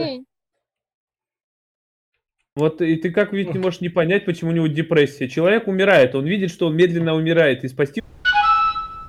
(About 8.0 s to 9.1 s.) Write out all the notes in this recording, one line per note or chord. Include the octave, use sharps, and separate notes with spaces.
F#6
G#5
E6